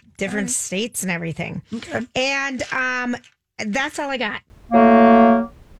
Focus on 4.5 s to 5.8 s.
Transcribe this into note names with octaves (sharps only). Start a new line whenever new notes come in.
A2 F#3 A3 A#3